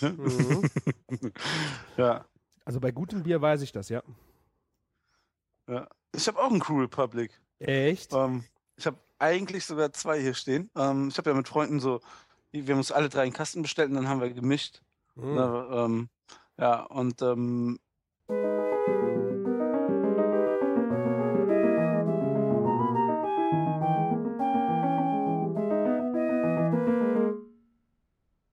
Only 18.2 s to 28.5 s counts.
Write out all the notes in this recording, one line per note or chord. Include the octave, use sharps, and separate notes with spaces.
G#3 B4
D#4
G#4
G#4
G3
A#2
G3
G3
B3 A#4
D#4
C#4
G3
G#3 B4
D#4
G4 B4
G4
C#4
A#3
B2 C#5
A#3
G#4
G3
E4 D#5
A#3
E3
G#3
G3 E5
C#3
G#3
A#2
B2 A#5
A#3 B5
G4 A#5
D#4
G4 G#5
E4
D#3
D#3
E3 G5
G#3
A#3
A#3
C#4 G5
A#3
E3
C#4
C#4
G#3
E3
G3
G#3 E5
D#4
B3
B3
E4 D#5
B3
E3
E3
A#3 B4
A#3
G#3
G#3 A#4